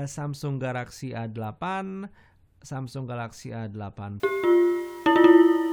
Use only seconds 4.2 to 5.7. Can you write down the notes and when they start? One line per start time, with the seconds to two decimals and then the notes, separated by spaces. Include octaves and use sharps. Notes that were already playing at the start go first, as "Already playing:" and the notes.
4.23 G4
4.44 F4
5.06 E4
5.16 F4
5.24 E4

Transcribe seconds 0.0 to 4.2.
Samsung Galaxy A8, Samsung Galaxy A8